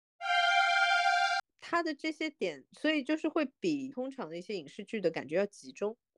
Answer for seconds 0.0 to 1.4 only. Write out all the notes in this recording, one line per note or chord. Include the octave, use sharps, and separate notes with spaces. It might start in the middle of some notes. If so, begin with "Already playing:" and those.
F5 G5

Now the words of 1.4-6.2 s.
它的这些点，所以就是会比通常的一些影视剧的感觉要集中。